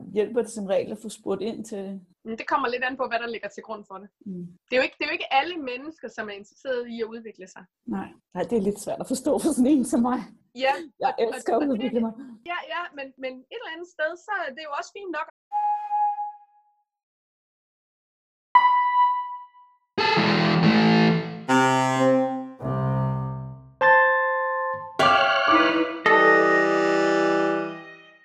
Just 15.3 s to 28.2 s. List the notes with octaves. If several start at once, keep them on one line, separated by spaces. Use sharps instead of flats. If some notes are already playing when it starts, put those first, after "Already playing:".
G#5
B5
G#4 A4
E3 G#3
E3 A3
C3
C4
C2 C3
C5 A5 C6 A6
C#5 E5 F5 G5 D6 F6 F#6
D#4 E4 B4 D6
E3 G3 A4 D#5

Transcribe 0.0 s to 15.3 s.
hjælper det som regel at få spurgt ind til det? Det kommer lidt an på, hvad der ligger til grund for det. Mm. Det, er jo ikke, det er jo ikke alle mennesker, som er interesseret i at udvikle sig. Nej, Nej det er lidt svært at forstå for sådan en som mig. Ja, jeg elsker at udvikle mig. Ja, ja men, men et eller andet sted, så er det jo også fint nok